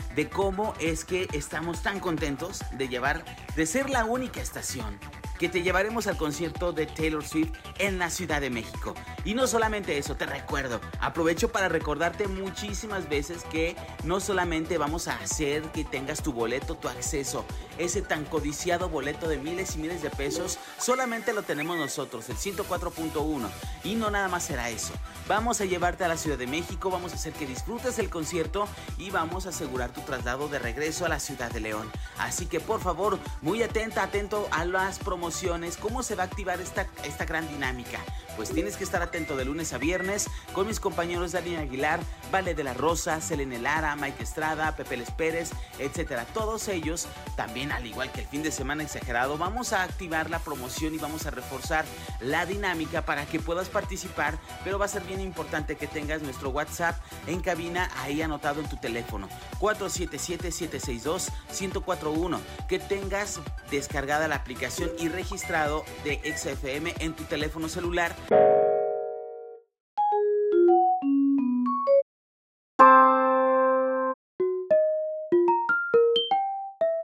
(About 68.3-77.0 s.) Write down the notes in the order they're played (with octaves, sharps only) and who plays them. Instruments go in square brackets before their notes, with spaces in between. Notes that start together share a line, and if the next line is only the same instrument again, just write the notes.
[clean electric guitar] G#4 A#4 C#5 D#5 F#5
[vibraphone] G#5
G#4
F4
F#5
C#4
B3
C#6
C#5
[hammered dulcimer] C4 C5 A5 D6
[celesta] F#4
D#5
F4
A#5
F6
A#4
G7
G5
E5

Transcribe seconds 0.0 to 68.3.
De cómo es que estamos tan contentos de llevar, de ser la única estación que te llevaremos al concierto de Taylor Swift en la Ciudad de México. Y no solamente eso, te recuerdo, aprovecho para recordarte muchísimas veces que no solamente vamos a hacer que tengas tu boleto, tu acceso, ese tan codiciado boleto de miles y miles de pesos, solamente lo tenemos nosotros, el 104.1. Y no nada más será eso. Vamos a llevarte a la Ciudad de México, vamos a hacer que disfrutes el concierto y vamos a asegurar tu traslado de regreso a la Ciudad de León. Así que por favor, muy atenta, atento a las promociones, cómo se va a activar esta, esta gran dinámica pues tienes que estar atento de lunes a viernes con mis compañeros Dani Aguilar, Vale de la Rosa, Selene Lara, Mike Estrada, Pepe Les Pérez, etcétera. Todos ellos, también al igual que el fin de semana exagerado, vamos a activar la promoción y vamos a reforzar la dinámica para que puedas participar, pero va a ser bien importante que tengas nuestro WhatsApp en cabina ahí anotado en tu teléfono 477-762-1041, que tengas descargada la aplicación y registrado de XFM en tu teléfono celular